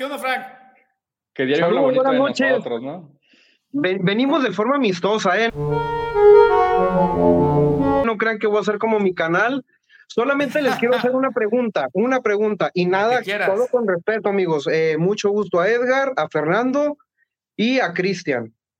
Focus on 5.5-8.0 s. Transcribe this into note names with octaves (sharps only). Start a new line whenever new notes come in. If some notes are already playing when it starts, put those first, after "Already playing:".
D3
A#4
G#4
A#4
F#4
F#3
F3
F2
D3
F#2
C#4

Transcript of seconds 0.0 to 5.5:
¿Qué onda, Frank? Que diario habla bonito de noches. nosotros, ¿no? Venimos de forma amistosa, ¿eh?